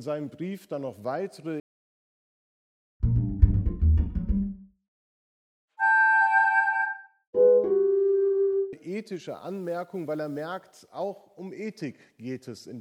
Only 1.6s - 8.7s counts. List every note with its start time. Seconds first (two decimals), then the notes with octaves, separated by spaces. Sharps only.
3.03 A#2
3.16 G2
3.29 F#2
3.42 G2
3.54 F#3
3.66 F4
3.81 D#2
3.97 B3
4.15 F#3
4.29 G3
5.79 G5 A5 G6
7.34 G#3 B4
7.64 F#4 G4